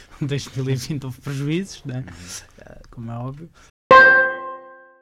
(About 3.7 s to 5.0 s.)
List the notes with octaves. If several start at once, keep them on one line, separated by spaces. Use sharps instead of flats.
C5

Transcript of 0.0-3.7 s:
2020 houve prejuízos, não é? Ah, como é óbvio.